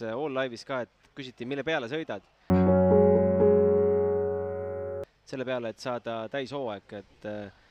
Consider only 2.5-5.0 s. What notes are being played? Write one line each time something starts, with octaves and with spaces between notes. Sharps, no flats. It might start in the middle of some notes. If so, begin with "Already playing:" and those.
Already playing: F#2
C#4
G#3
G#3
G#3